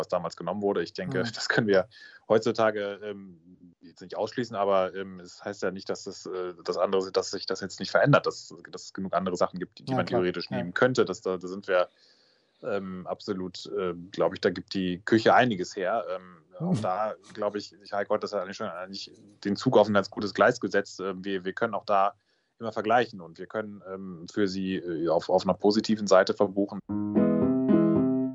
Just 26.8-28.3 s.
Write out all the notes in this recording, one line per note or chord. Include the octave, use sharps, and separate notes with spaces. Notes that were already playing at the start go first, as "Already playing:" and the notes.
G#2
E3 G#3 B3
C3
E3 G#3
C3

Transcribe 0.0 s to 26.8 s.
was damals genommen wurde. Ich denke, mhm. das können wir heutzutage ähm, jetzt nicht ausschließen, aber ähm, es heißt ja nicht, dass das, äh, das andere, dass sich das jetzt nicht verändert, dass, dass es genug andere Sachen gibt, die, ja, man klar. theoretisch ja. nehmen könnte. Das, da, da sind wir ähm, absolut, äh, glaube ich, da gibt die Küche einiges her. Auch mhm. da, glaube ich, Heiko hat das ja eigentlich schon eigentlich den Zug auf ein ganz gutes Gleis gesetzt. Ähm, wir, wir können auch da immer vergleichen und wir können ähm, für sie äh, auf, auf einer positiven Seite verbuchen,